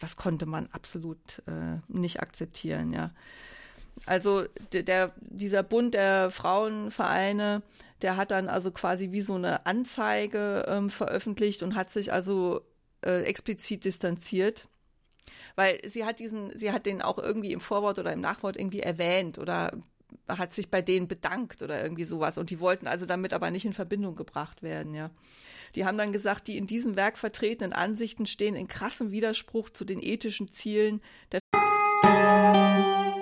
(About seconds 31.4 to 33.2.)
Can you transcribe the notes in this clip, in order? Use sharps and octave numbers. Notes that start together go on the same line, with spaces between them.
G#4
G3 G#4 D#5 A5
G4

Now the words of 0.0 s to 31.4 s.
das konnte man absolut äh, nicht akzeptieren, ja. Also der, dieser Bund der Frauenvereine, der hat dann also quasi wie so eine Anzeige ähm, veröffentlicht und hat sich also äh, explizit distanziert, weil sie hat diesen, sie hat den auch irgendwie im Vorwort oder im Nachwort irgendwie erwähnt oder hat sich bei denen bedankt oder irgendwie sowas und die wollten also damit aber nicht in Verbindung gebracht werden, ja. Die haben dann gesagt, die in diesem Werk vertretenen Ansichten stehen in krassem Widerspruch zu den ethischen Zielen der